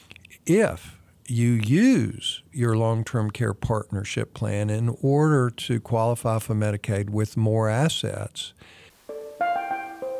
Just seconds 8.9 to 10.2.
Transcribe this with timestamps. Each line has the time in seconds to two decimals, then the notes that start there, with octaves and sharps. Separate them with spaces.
9.09 A4 D5
9.40 E4 F5
9.56 G5
9.71 E4 G5
10.02 C5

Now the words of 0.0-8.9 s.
If you use your long term care partnership plan in order to qualify for Medicaid with more assets,